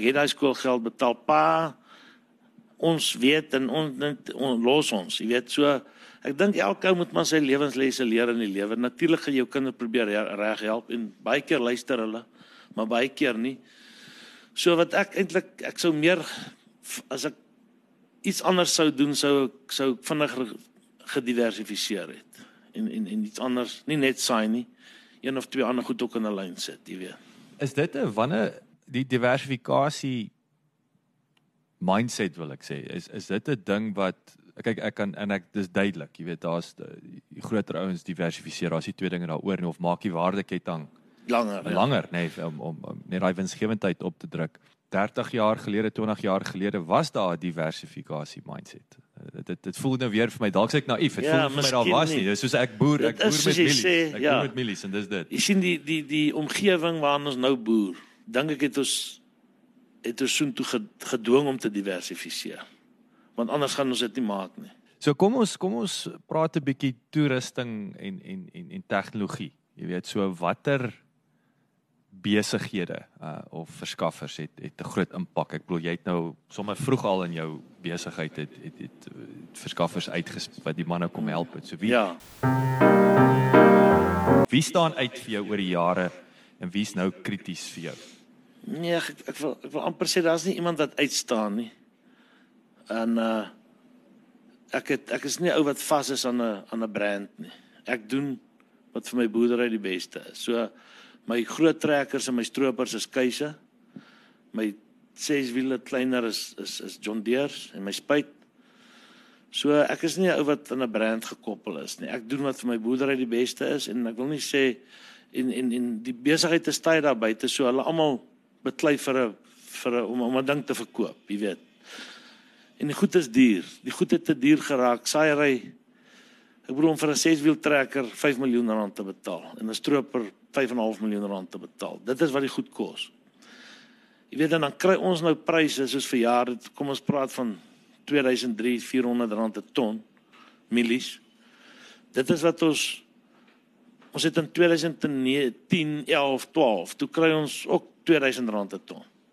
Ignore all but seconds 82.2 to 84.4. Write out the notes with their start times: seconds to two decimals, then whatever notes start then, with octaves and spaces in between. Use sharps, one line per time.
82.43 C3
82.81 G3 A#3 D#4
83.17 C3
83.53 G3 A#3 D#4
83.91 F2
84.27 C3 G3 A#3 C#4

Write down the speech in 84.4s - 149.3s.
wie staan uit vir jou oor die jare en wie's nou krities vir jou? Nee, ek ek wil ek wil amper sê daar's nie iemand wat uitstaan nie. En uh ek het ek is nie ou wat vas is aan 'n aan 'n brand nie. Ek doen wat vir my boerdery die beste is. So my groot trekkers en my stroopers is Keuse. My ses wiele kleiner is is is John Deere en my spuit. So ek is nie 'n ou wat aan 'n brand gekoppel is nie. Ek doen wat vir my boerdery die beste is en ek wil nie sê en en en die besigheid is tyd daar buite so hulle almal beklei vir 'n vir 'n om om 'n ding te verkoop, jy weet. En die goed is duur. Die goed het te duur geraak. Saaiery Ek bedoel om vir 'n 6-wiel trekker 5 miljoen rand te betaal en 'n stroper 5.5 miljoen rand te betaal. Dit is wat die goed kos. Jy weet en dan kry ons nou pryse soos vir jare, kom ons praat van 2003 400 rand 'n ton mielies. Dit is wat ons ons het in 2010, 11, 12, toe kry ons ook 2000 rand 'n ton.